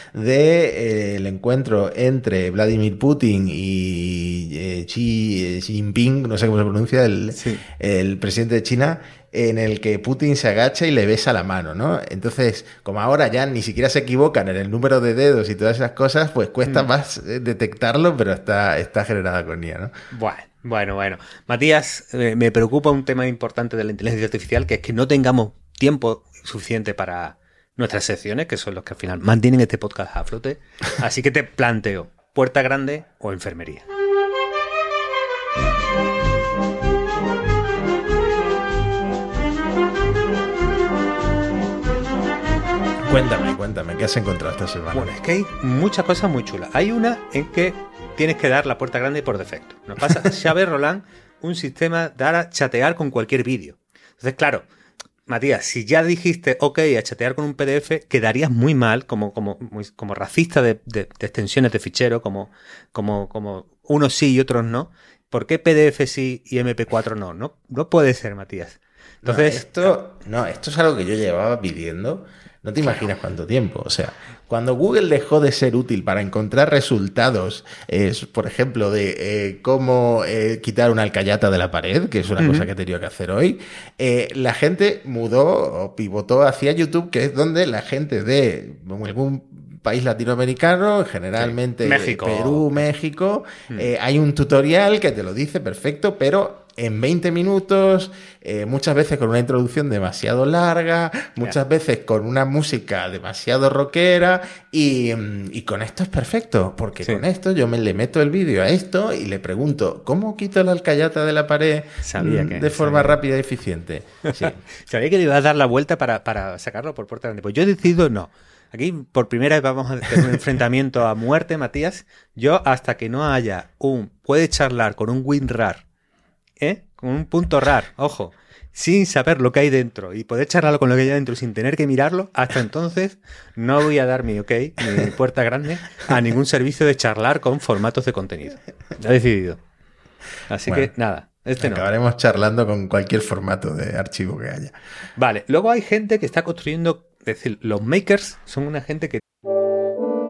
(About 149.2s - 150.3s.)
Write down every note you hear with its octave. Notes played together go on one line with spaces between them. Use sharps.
A2 G4 D5
A3 A#3 D4 B4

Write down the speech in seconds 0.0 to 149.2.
de eh, el encuentro entre Vladimir Putin y eh, Xi, Jinping, no sé cómo se pronuncia, el, el presidente de China, en el que Putin se agacha y le besa la mano, ¿no? Entonces, como ahora ya ni siquiera se equivocan en el número de dedos y todas esas cosas, pues cuesta mm. más detectarlo, pero está, está generada con IA, ¿no? Bueno. Bueno, bueno. Matías, eh, me preocupa un tema importante de la inteligencia artificial, que es que no tengamos tiempo suficiente para nuestras secciones, que son los que al final mantienen este podcast a flote. Así que te planteo, puerta grande o enfermería. Cuéntame, cuéntame, ¿qué has encontrado esta semana? Bueno, es que hay muchas cosas muy chulas. Hay una en que tienes que dar la puerta grande por defecto. Nos pasa, sabe Roland, un sistema para chatear con cualquier vídeo. Entonces, claro, Matías, si ya dijiste ok a chatear con un PDF, quedarías muy mal como, como, como racista de, extensiones de fichero, como, como, como unos sí y otros no. ¿Por qué PDF sí y MP4 no? No, no puede ser, Matías. Entonces, esto, no, esto es algo que yo llevaba pidiendo no te imaginas cuánto tiempo. O sea, cuando Google dejó de ser útil para encontrar resultados, es, por ejemplo, de eh, cómo eh, quitar una alcayata de la pared, que es una cosa que he tenido que hacer hoy, eh, la gente mudó o pivotó hacia YouTube, que es donde la gente de algún país latinoamericano, generalmente México. Perú, México, mm. hay un tutorial que te lo dice perfecto, pero en 20 minutos, eh, muchas veces con una introducción demasiado larga, muchas veces con una música demasiado rockera y, mm, con esto es perfecto, porque con esto yo me le meto el vídeo a esto y le pregunto, ¿cómo quito la alcayata de la pared mm, de forma rápida y eficiente? sabía que le iba a dar la vuelta para, sacarlo por puerta grande. Pues yo he decidido no. Aquí por primera vez vamos a tener un enfrentamiento a muerte, Matías. Yo hasta que no haya un puede charlar con un WinRAR ¿eh? Con un punto rar, ojo. sin saber lo que hay dentro y poder charlarlo con lo que hay dentro sin tener que mirarlo, hasta entonces no voy a dar mi ok, mi puerta grande, a ningún servicio de charlar con formatos de contenido. Ya he decidido. Así que nada. Este acabaremos charlando con cualquier formato de archivo que haya. Vale, luego hay gente que está construyendo, es decir, los makers son una gente que